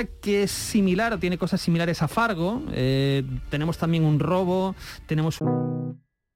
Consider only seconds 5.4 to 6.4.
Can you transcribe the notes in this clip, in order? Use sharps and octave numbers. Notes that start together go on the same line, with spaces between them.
B2 D#3 B3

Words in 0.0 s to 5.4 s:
que es similar o tiene cosas similares a Fargo. Eh, tenemos también un robo, tenemos